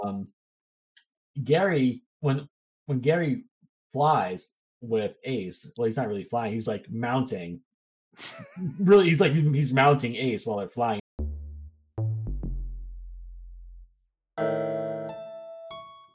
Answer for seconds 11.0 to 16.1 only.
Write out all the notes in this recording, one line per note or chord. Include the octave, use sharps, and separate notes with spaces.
D2
A2
G1
F1
A2 D#3 E5
A5
C#6